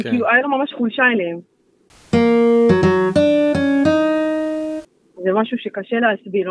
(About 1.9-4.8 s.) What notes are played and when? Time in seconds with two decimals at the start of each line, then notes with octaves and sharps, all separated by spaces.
2.13 A#3
2.69 F#3
2.83 F#3
3.16 D4
3.55 C#4
3.85 D#4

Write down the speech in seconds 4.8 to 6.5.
זה משהו שקשה להסביר,